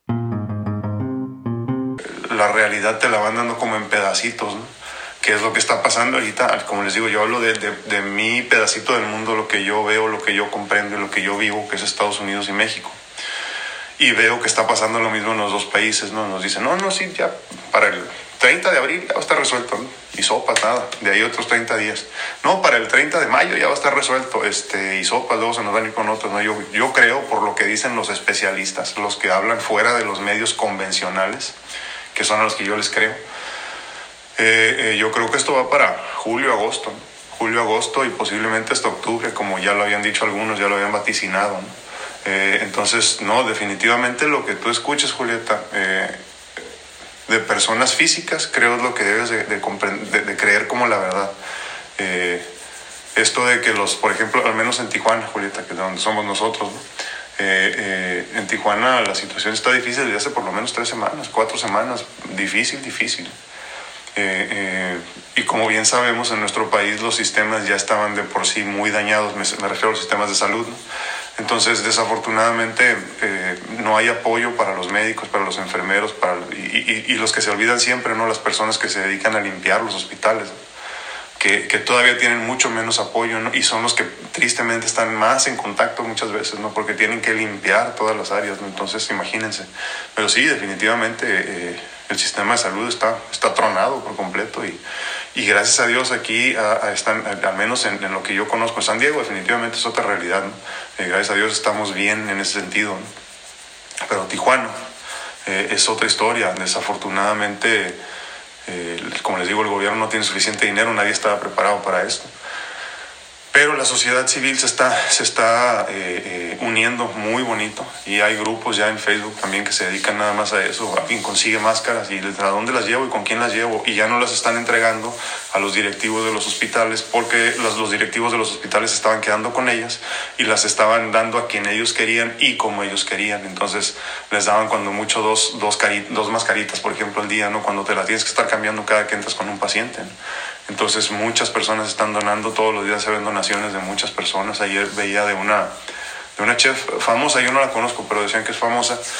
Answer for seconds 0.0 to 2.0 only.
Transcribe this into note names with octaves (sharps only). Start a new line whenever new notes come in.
A#2
G#2
G#2
G#2
G#2
C3
A#2
C3